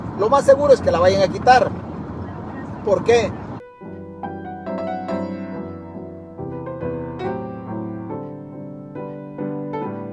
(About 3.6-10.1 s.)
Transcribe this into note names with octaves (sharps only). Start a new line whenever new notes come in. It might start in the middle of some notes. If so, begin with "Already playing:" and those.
Already playing: B4
F#2 E3 G3
F#2 E3 G3 G5
F#5
G2 F#3 C4 E4 E5
E5
F#5
G2 F#3 C4 E4 E5
F#2 E3 B3
F#2 E3 B3
E2 C3 E3 B3 E4 G4
B4
C5
E2 C3 E3 B3 E4 B4
F#4
A2 F#3 C4 E4 G4
A2 F#3 C4 E4
D3 G3 C4 A4
D3 G3 C4
D3 G3 B3 D4 B4
D3 G3 B3 D4
A4
A2 G3 B3 D4 B4